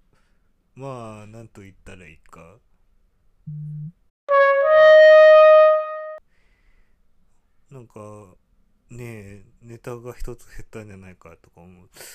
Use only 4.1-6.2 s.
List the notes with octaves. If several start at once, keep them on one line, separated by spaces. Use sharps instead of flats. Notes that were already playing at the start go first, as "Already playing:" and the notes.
C#5
D#5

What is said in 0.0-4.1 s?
まあ、なんと言ったらいいか。